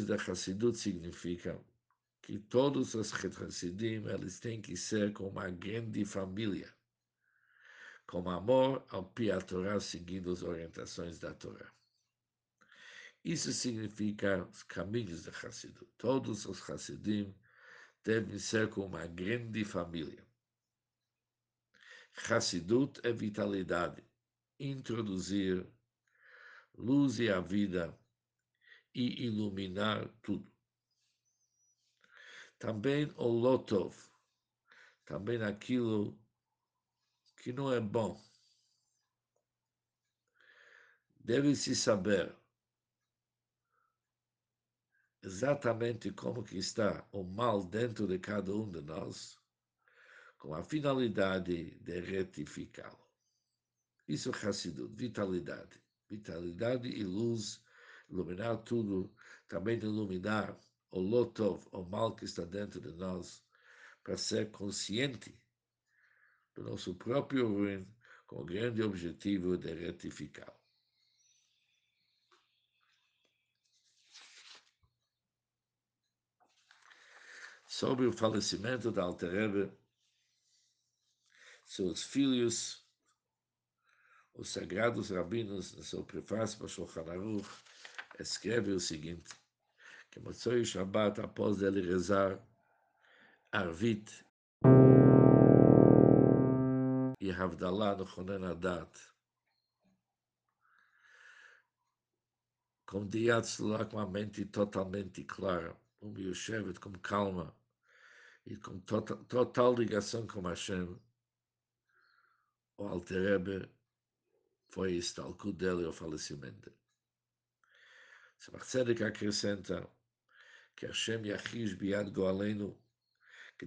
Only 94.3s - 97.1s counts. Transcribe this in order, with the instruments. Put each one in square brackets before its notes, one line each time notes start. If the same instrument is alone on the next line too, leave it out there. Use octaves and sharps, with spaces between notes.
[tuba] D#1 [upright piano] C3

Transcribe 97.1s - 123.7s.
e Havdalah no Chonen Adat, com Diat com uma mente totalmente clara, um Yoshevet com calma, e com total, total ligação com Hashem, o Alterebe foi estalco dele o falecimento. Samachtzedek acrescenta que Hashem Yachish Biad Goalenu, que